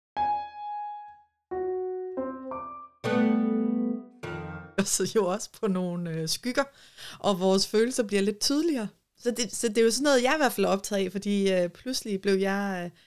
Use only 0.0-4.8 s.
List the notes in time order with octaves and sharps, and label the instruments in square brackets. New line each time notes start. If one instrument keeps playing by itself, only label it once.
[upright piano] G#5
F#4
C4
D6
[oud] G3 A3 B3
F2 D#3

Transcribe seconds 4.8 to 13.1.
os jo også på nogle øh, skygger, og vores følelser bliver lidt tydeligere. Så det, så det er jo sådan noget, jeg i hvert fald er optaget af, fordi øh, pludselig blev jeg øh,